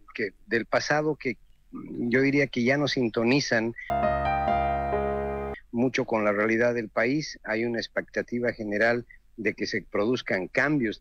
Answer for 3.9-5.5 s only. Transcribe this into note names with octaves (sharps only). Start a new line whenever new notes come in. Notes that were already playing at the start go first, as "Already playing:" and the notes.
Already playing: C#2 E5 F5
C#2 D#5
G5
C#2 F5
G#3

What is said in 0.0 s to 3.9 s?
que, del pasado que yo diría que ya no sintonizan